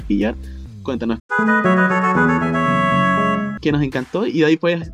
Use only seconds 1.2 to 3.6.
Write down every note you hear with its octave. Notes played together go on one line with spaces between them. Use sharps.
G#4 B4
A3
B4 D#5
F#3 C#5 E5
B4 D#5
F#3 A4 C#5
F#4 A4
E2 G#4 B4
A4 C#5
E2 E5 G#5
C#5 E5
F#1
F#1
G#3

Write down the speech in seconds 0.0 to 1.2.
pillar. Cuéntanos